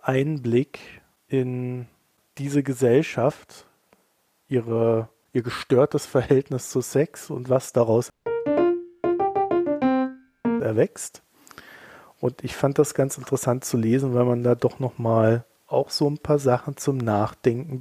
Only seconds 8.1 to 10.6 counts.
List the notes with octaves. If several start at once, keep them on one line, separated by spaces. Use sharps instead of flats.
A#4
D4
F4
F4
G4
G4
F4
D4
C4
A#3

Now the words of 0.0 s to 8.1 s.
Einblick in diese Gesellschaft, ihre, ihr gestörtes Verhältnis zu Sex und was daraus